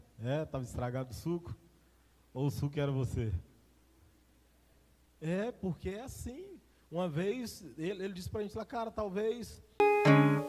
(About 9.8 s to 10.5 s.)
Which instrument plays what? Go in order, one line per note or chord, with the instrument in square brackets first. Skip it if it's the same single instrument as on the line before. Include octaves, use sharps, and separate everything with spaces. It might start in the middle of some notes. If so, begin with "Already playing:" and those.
Already playing: [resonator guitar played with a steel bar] G#4
D3 G#3 C#4